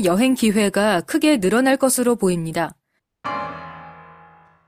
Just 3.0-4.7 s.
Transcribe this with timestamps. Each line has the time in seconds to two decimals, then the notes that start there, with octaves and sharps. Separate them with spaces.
3.25 G#1 E2 A#3 C#4 D5 C6